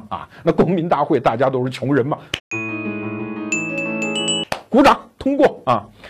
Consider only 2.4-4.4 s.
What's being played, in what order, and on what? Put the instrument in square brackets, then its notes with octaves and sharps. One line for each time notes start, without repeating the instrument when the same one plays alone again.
[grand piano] A2 [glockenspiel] D#7
[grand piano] D#4
G#3
A2
A2
D#4
[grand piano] E3 [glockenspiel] E7
[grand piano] C#4
[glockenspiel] E7
[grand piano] A3
[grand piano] G#4 [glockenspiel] E7
[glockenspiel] F#7
[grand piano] E3
[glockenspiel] F#7